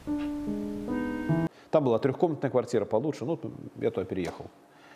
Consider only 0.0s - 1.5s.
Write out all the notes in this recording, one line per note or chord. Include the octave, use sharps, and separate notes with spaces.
D4
G#3
B3 D#4
E3